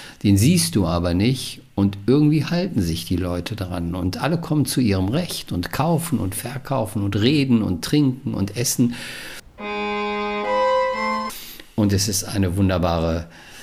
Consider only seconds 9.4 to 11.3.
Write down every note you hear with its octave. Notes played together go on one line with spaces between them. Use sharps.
G#3 D#4
C5 B5
A3 C6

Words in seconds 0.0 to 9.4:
Den siehst du aber nicht. Und irgendwie halten sich die Leute dran. Und alle kommen zu ihrem Recht und kaufen und verkaufen und reden und trinken und essen.